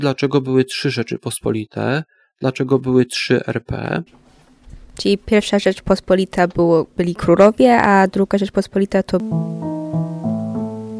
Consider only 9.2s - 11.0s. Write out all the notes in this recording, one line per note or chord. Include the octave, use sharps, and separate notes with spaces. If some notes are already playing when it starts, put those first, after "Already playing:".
Already playing: A3
E3
D#4
E3
A2
A3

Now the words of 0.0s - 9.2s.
dlaczego były trzy Rzeczypospolite, dlaczego były trzy RP? Czyli pierwsza Rzeczpospolita było, byli królowie, a druga Rzeczpospolita to